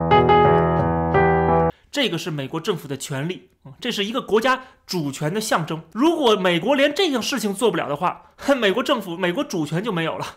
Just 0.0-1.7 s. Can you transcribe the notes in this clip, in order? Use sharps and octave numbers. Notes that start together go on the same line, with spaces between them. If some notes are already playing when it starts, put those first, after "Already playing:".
Already playing: E2
B2 G#4
G#4
E2
E2
E2 G4
E3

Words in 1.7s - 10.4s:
这个是美国政府的权利啊，这是一个国家主权的象征。如果美国连这件事情做不了的话， 美国政府、美国主权就没有了。